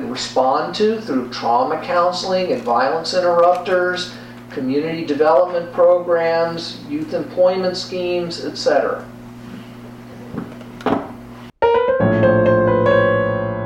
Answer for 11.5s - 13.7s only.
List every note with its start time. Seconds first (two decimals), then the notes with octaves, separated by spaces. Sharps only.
11.62 A#4
11.74 B4
11.88 C5
12.00 A#1 A2 F3 C#5
12.23 C5
12.46 C5
12.67 B4
12.86 C#5
12.91 C5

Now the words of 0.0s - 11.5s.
respond to through trauma counseling and violence interrupters, community development programs, youth employment schemes, etc.